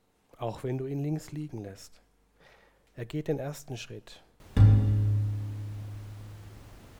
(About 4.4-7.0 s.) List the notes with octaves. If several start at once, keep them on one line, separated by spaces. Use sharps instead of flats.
G#2 C#4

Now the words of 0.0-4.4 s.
auch wenn du ihn links liegen lässt. Er geht den ersten Schritt.